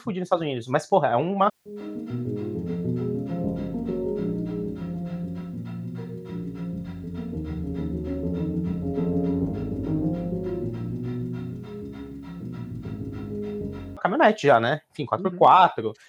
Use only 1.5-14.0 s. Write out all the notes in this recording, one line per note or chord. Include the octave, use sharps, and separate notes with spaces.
G#3
D#4
A#3
B2
G#2
F4
F2
F2
B2
G#3
C#3
F3
F#1
F#1
A#3
F#3
G#3
A#1
D#4
G#3
F#2
F3
F3
F3
F#2
F#2
A#2
F3
B2
A#4
F#3
A#1
C#3
F3
F#1
F#2
F2
A#3
D#2
F1
C#3
D#2
F#3
C#4
F2
D#3
F2
F#1
C#3
F2
C#3
F#2
G#1
G#1
F#2
D#3
F3
G#1
F#3
F4
A#2
A#1
B2
B2
F3
F#2
G#3
G#3
C#2
C#2
C#3
F3
B1
A#2
G#1
G#1
C#2
C#2
G#3
G#3
F#1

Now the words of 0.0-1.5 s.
fudido nos Estados Unidos. Mas, porra, é uma